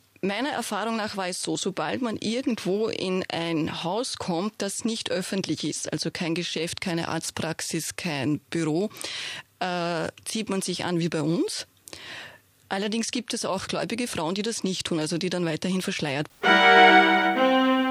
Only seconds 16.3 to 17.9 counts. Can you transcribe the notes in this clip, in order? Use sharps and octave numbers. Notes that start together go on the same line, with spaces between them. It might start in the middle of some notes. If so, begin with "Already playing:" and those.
G3 E4 A#4 F#5
C4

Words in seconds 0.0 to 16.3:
Meiner Erfahrung nach war es so, sobald man irgendwo in ein Haus kommt, das nicht öffentlich ist, also kein Geschäft, keine Arztpraxis, kein Büro, äh, zieht man sich an wie bei uns. Allerdings gibt es auch gläubige Frauen, die das nicht tun, also die dann weiterhin verschleiert